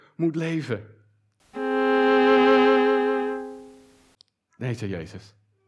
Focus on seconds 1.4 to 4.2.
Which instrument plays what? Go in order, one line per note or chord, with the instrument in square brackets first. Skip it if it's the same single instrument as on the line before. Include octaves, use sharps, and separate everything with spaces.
[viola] C4 G#4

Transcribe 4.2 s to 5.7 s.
Nee, zei Jezus,